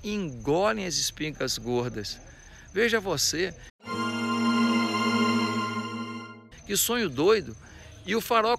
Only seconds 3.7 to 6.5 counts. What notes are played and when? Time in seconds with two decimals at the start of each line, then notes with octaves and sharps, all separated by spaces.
3.86 A2 G#3 A#3 C6 F6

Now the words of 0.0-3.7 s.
engolem as espigas gordas. Veja você,